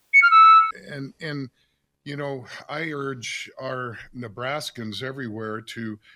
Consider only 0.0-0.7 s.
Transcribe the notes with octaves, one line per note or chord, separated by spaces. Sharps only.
C#7
F6
E6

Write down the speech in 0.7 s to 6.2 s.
and and you know, I urge our Nebraskans everywhere to